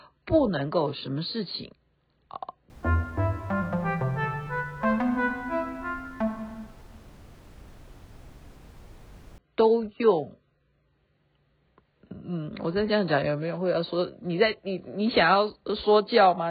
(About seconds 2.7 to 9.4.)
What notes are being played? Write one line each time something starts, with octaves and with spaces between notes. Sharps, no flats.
E2 F4
G2 E4
G3 F4
F3
F3
E3 G4
C3
D3 A4
B4
A3 C5
B3
C4 B4
E4
F4
A3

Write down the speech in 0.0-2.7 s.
不能够什么事情啊